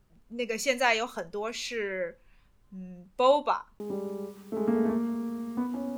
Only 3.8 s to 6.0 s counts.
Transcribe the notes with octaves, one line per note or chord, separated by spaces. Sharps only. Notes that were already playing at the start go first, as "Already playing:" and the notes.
Already playing: G#3
G3
A3
G#3
A#3
A3
A3
A#3
B3
C#4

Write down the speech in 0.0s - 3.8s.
那个现在有很多是 嗯 boba，